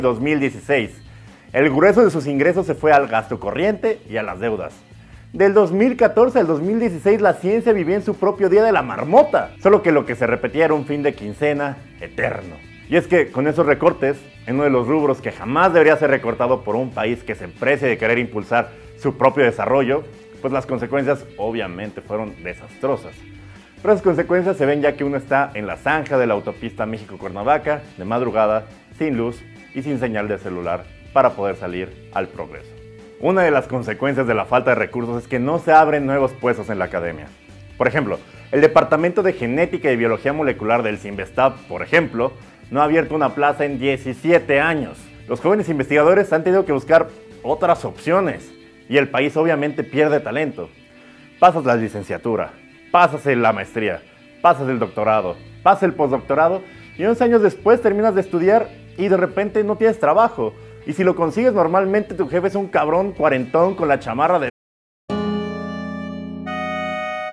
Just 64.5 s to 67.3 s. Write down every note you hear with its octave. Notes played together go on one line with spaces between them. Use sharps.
F2 G#3 D5
D#5 F#5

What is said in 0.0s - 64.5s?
y 2016. El grueso de sus ingresos se fue al gasto corriente y a las deudas. Del 2014 al 2016 la ciencia vivía en su propio día de la marmota, solo que lo que se repetía era un fin de quincena eterno. Y es que con esos recortes, en uno de los rubros que jamás debería ser recortado por un país que se precie de querer impulsar su propio desarrollo, pues las consecuencias obviamente fueron desastrosas. Pero esas consecuencias se ven ya que uno está en la zanja de la autopista México-Cuernavaca, de madrugada, sin luz y sin señal de celular para poder salir al progreso. Una de las consecuencias de la falta de recursos es que no se abren nuevos puestos en la academia. Por ejemplo, el Departamento de Genética y Biología Molecular del CIMBESTAB, por ejemplo, no ha abierto una plaza en 17 años. Los jóvenes investigadores han tenido que buscar otras opciones y el país obviamente pierde talento. Pasas la licenciatura, pasas la maestría, pasas el doctorado, pasas el postdoctorado y unos años después terminas de estudiar y de repente no tienes trabajo. Y si lo consigues normalmente tu jefe es un cabrón cuarentón con la chamarra de